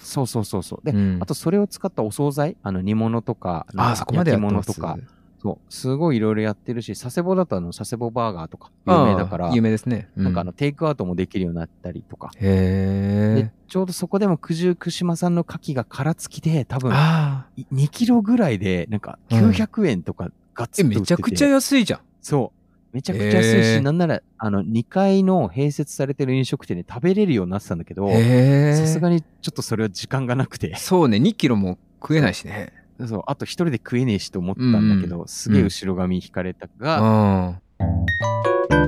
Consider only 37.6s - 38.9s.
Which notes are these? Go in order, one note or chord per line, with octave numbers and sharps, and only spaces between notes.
E2 G2
A#6
A2 D5 B5
F4 F#4 B4 C#5
C#2 D#3 D4 F4 B4 G6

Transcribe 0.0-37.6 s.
そうそうそうそう。で、うん。あとそれを使ったお惣菜、あの煮物とか、あーそこまでや焼き物とか、そう、すごいいろいろやってるし、佐世保だとあの佐世保バーガーとか有名だから有名ですね。うなんかあのテイクアウトもできるようになったりとか。へで、ちょうどそこでも九十九島産の牡蠣が殻付きで、多え。分ああ。い2キロぐらいで、なんかうん900円とかガッツえ、リと売っててめちゃくちゃ安いじゃん。そう。めちゃくちゃ安いし、なんなら、あの、2階の併設されてる飲食店で食べれるようになってたんだけど。さすがにちょっとそれは時間がなくて、そうね、2キロも食えないしね。そう、あと一人で食えねえしと思ったんだけど、すげえ後ろ髪引かれたが、うん。